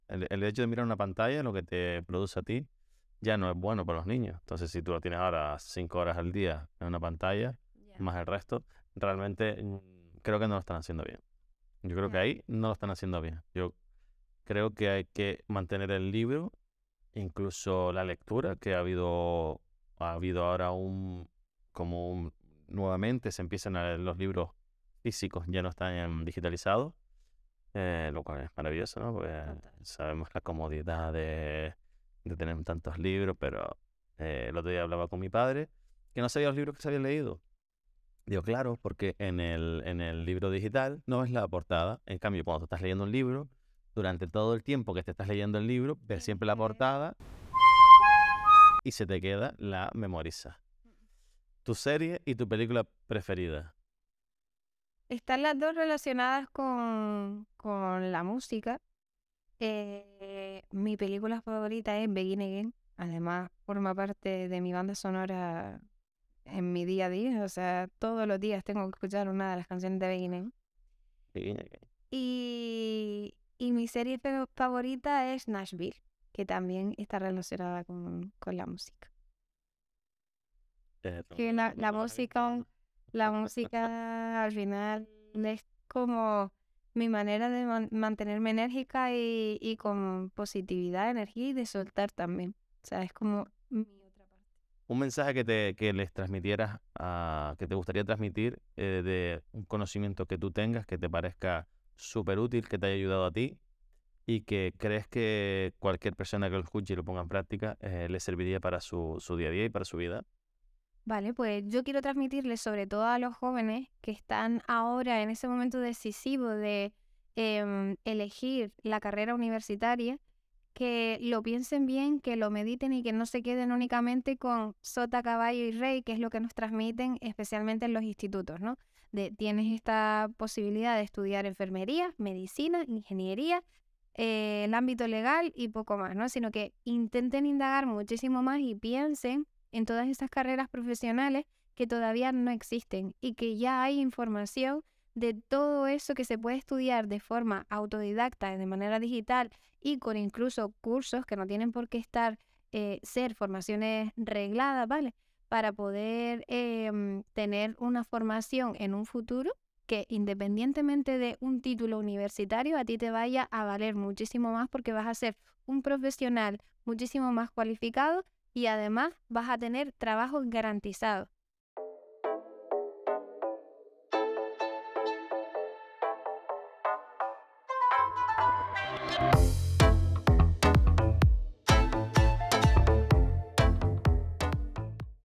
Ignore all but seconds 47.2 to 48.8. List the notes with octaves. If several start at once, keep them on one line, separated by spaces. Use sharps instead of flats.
C6
G#5
D#6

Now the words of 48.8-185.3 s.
y se te queda la memoriza. Tu serie y tu película preferida. Están las dos relacionadas con, con la música. Eh, mi película favorita es Begin Again. Además, forma parte de mi banda sonora en mi día a día. O sea, todos los días tengo que escuchar una de las canciones de Begin Again. Y, y mi serie fa- favorita es Nashville, que también está relacionada con, con la música. Eh, Que la, la música, la música al final es como mi manera de man- mantenerme enérgica y, y con positividad, energía y de soltar también. O sea, es como mi otra parte. Un mensaje que, te, que les transmitieras, a, que te gustaría transmitir eh, de un conocimiento que tú tengas que te parezca súper útil, que te haya ayudado a ti y que crees que cualquier persona que lo escuche y lo ponga en práctica eh, le serviría para su, su día a día y para su vida. Vale, pues yo quiero transmitirles sobre todo a los jóvenes que están ahora en ese momento decisivo de em, elegir la carrera universitaria, que lo piensen bien, que lo mediten y que no se queden únicamente con sota, caballo y rey, que es lo que nos transmiten especialmente en los institutos, ¿no? De tienes esta posibilidad de estudiar enfermería, medicina, ingeniería, eh, el ámbito legal y poco más, ¿no? Sino que intenten indagar muchísimo más y piensen en todas esas carreras profesionales que todavía no existen y que ya hay información de todo eso que se puede estudiar de forma autodidacta, de manera digital y con incluso cursos que no tienen por qué estar, eh, ser formaciones regladas, ¿vale? Para poder em, tener una formación en un futuro que independientemente de un título universitario, a ti te vaya a valer muchísimo más porque vas a ser un profesional muchísimo más cualificado y además vas a tener trabajo garantizado.